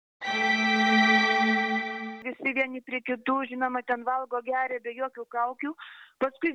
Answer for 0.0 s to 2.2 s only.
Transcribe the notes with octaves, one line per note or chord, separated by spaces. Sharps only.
A3 G5 D6 B6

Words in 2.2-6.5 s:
visi vieni prie kitų, žinoma, ten valgo geria be jokių kaukių. Paskui